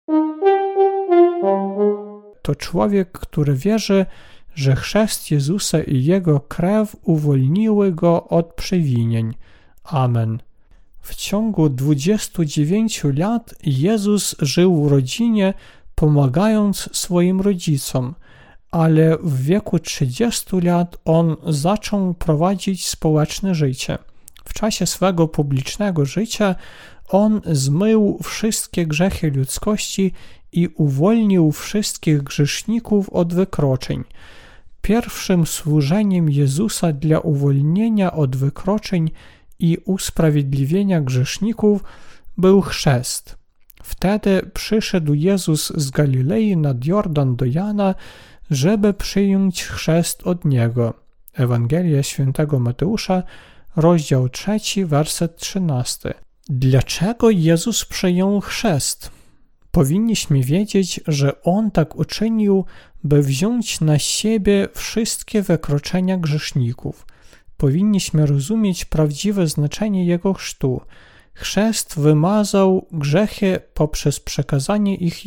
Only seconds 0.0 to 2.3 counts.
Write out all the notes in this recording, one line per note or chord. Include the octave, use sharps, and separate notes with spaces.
D#4
G4
G4
F4
G3
G#3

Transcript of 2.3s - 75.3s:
to człowiek, który wierzy, że chrzest Jezusa i Jego krew uwolniły go od przewinień. Amen. W ciągu 29 lat Jezus żył w rodzinie, pomagając swoim rodzicom, ale w wieku 30 lat on zaczął prowadzić społeczne życie. W czasie swego publicznego życia on zmył wszystkie grzechy ludzkości i uwolnił wszystkich grzeszników od wykroczeń. Pierwszym służeniem Jezusa dla uwolnienia od wykroczeń i usprawiedliwienia grzeszników był chrzest. Wtedy przyszedł Jezus z Galilei nad Jordan do Jana, żeby przyjąć chrzest od niego. Ewangelia świętego Mateusza, rozdział 3, werset 13. Dlaczego Jezus przyjął chrzest? Powinniśmy wiedzieć, że On tak uczynił, by wziąć na siebie wszystkie wykroczenia grzeszników. Powinniśmy rozumieć prawdziwe znaczenie Jego chrztu. Chrzest wymazał grzechy poprzez przekazanie ich